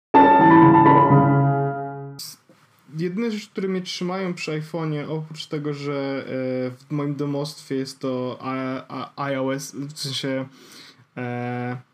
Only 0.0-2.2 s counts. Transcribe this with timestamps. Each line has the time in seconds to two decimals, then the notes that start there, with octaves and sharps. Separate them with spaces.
0.14 C#4 A5
0.39 E3 A5
0.50 B5
0.62 C#3
0.74 A5
0.86 C#4 B5
1.10 C#3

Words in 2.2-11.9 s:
Jedyne rzeczy, które mnie trzymają przy iPhone'ie, oprócz tego, że e, w moim domostwie jest to iOS, w sensie e,